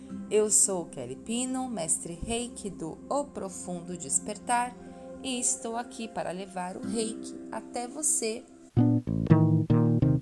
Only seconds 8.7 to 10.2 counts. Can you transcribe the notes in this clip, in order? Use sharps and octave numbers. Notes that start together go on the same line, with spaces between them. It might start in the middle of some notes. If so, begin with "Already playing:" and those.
A#2 B3 D4
A1
A2 D#3 E3
A#2 D#3
D#1 C3 D#3